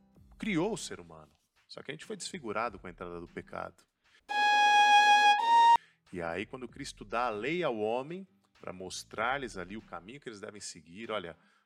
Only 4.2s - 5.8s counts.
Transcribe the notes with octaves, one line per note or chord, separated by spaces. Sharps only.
G#5
A#5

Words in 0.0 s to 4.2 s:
criou o ser humano. Só que a gente foi desfigurado com a entrada do pecado.